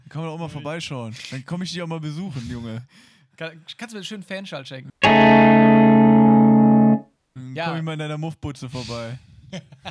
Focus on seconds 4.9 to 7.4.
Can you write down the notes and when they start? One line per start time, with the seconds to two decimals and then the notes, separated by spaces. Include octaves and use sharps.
5.04 C#3 A3 D#4 G#4 C#5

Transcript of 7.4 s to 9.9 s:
Dann Ja, komme ich mal in deiner Muffbutze vorbei.